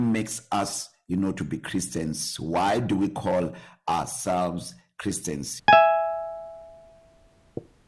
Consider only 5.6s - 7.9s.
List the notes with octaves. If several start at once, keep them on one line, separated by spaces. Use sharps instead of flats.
E5 G#5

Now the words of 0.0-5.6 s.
makes us you know, to be Christians. Why do we call ourselves Christians?